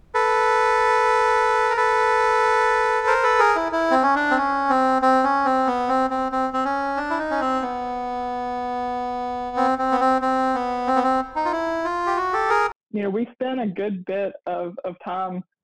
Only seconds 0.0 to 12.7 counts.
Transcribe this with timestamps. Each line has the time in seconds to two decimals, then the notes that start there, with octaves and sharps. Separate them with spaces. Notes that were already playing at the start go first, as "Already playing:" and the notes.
0.14 A4 B4
1.70 A#4
1.77 A4 B4
3.07 A#4 C5
3.23 A4 B4
3.39 G#4 A#4
3.56 E4
3.72 E4
3.91 C4
4.03 C#4
4.16 D4
4.31 C4
4.37 C#4
4.69 C4
5.02 C4
5.24 C#4
5.45 C4
5.67 B3
5.89 C4
6.10 C4
6.32 C4
6.53 C4
6.65 C#4
6.97 D4
7.10 E4
7.19 D#4
7.31 C#4
7.41 C4
7.62 B3
9.57 C4
9.79 C4
9.91 B3
10.00 C4
10.22 C4
10.55 B3
10.87 C4
10.96 B3
11.03 C4
11.36 D#4
11.45 F4
11.52 E4
11.85 F4
12.07 G4
12.17 F#4
12.33 G4 A4
12.49 G#4 A#4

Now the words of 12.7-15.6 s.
you know, we spent a good bit of, of time